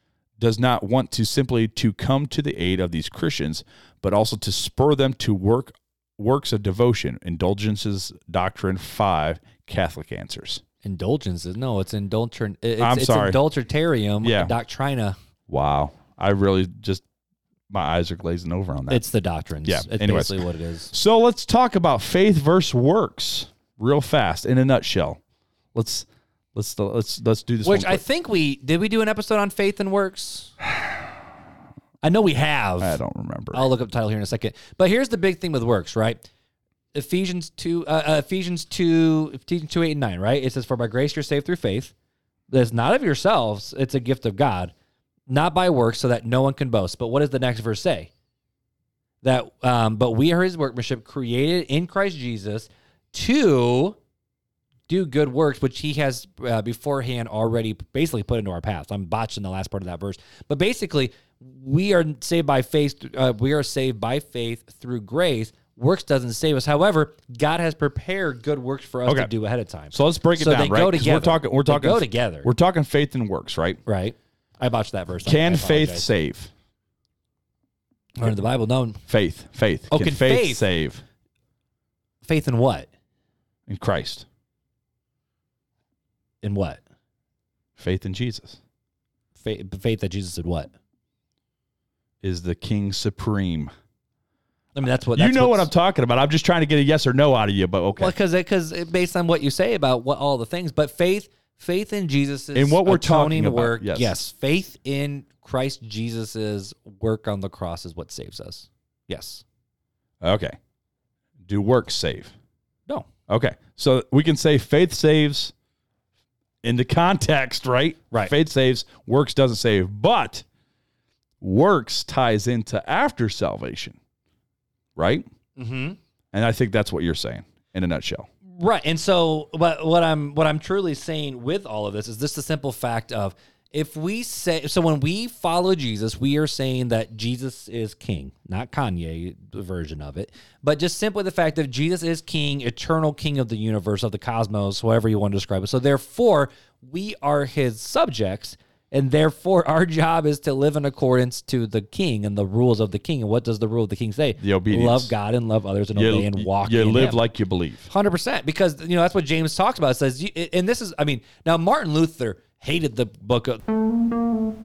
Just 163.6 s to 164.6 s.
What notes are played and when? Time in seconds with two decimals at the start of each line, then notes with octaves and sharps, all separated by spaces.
163.68 A3
163.89 A#3
164.11 A#3
164.33 A3